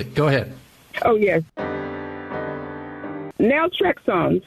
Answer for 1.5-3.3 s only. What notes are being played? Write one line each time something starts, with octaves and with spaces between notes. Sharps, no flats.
F2 D3 G3 B3 D#4
F2 D3 G3 B3 D#4
G2 D#3 G3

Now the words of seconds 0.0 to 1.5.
Go ahead. Oh, yes.